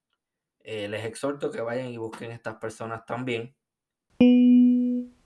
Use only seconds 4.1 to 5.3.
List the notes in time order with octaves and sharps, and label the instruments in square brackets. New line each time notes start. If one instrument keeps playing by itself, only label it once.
[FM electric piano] B3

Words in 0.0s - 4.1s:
Eh, les exhorto que vayan y busquen estas personas también.